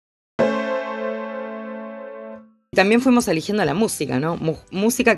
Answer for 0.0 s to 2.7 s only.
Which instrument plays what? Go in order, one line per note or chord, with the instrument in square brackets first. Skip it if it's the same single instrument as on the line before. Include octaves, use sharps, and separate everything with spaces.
[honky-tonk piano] A3 C#4 C5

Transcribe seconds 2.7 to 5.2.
también fuimos eligiendo la música, ¿no? música